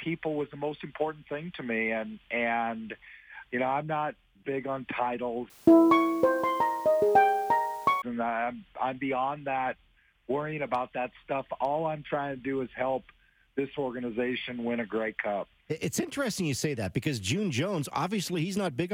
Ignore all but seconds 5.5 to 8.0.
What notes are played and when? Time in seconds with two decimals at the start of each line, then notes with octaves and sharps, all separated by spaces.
5.67 E4
5.91 C#6
6.23 C5
6.44 C6
6.60 A#5
6.86 D#5
7.02 G#4
7.15 G5
7.50 A#5
7.87 C#6